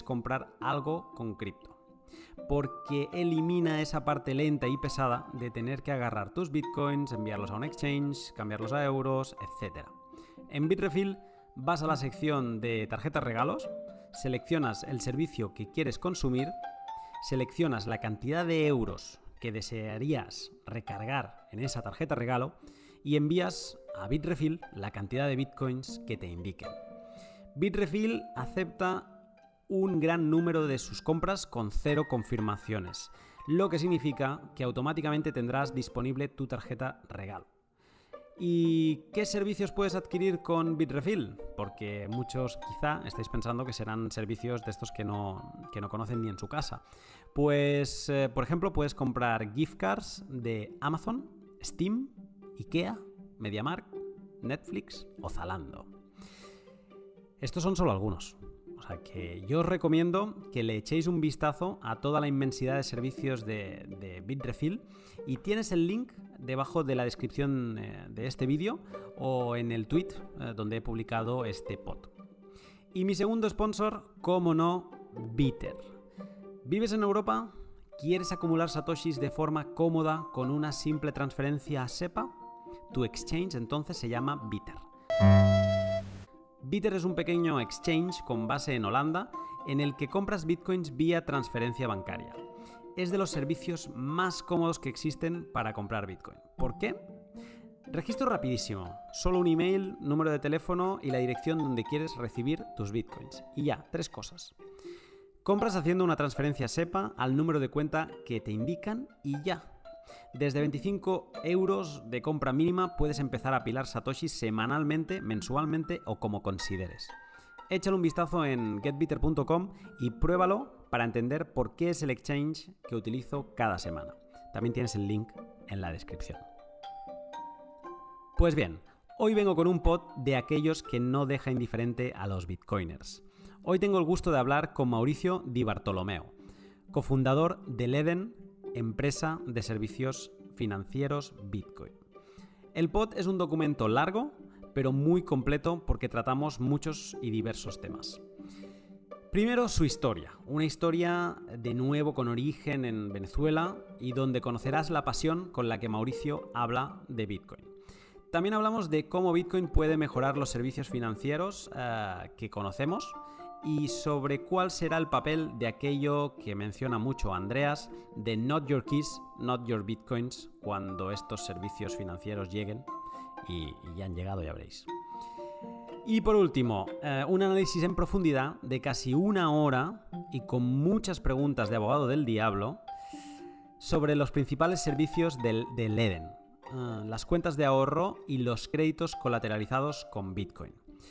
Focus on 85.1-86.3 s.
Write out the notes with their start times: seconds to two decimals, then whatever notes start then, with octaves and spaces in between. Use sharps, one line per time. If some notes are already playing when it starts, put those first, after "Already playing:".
Already playing: E5
85.20 G2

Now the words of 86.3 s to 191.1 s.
Bitter es un pequeño exchange con base en Holanda en el que compras bitcoins vía transferencia bancaria. Es de los servicios más cómodos que existen para comprar bitcoin. ¿Por qué? Registro rapidísimo, solo un email, número de teléfono y la dirección donde quieres recibir tus bitcoins. Y ya, tres cosas. Compras haciendo una transferencia SEPA al número de cuenta que te indican y ya, desde 25 euros de compra mínima puedes empezar a pilar satoshis semanalmente, mensualmente o como consideres. Échale un vistazo en getbitter.com y pruébalo para entender por qué es el exchange que utilizo cada semana. También tienes el link en la descripción. Pues bien, hoy vengo con un pod de aquellos que no deja indiferente a los bitcoiners. Hoy tengo el gusto de hablar con Mauricio Di Bartolomeo, cofundador de Leden, empresa de servicios financieros Bitcoin. El pod es un documento largo pero muy completo porque tratamos muchos y diversos temas. Primero su historia, una historia de nuevo con origen en Venezuela y donde conocerás la pasión con la que Mauricio habla de Bitcoin. También hablamos de cómo Bitcoin puede mejorar los servicios financieros eh, que conocemos y sobre cuál será el papel de aquello que menciona mucho Andreas de Not Your Keys, Not Your Bitcoins cuando estos servicios financieros lleguen y, ya han llegado, ya veréis. Y por último, eh, un análisis en profundidad de casi una hora y con muchas preguntas de abogado del diablo sobre los principales servicios del, del Eden, ah, las cuentas de ahorro y los créditos colateralizados con Bitcoin.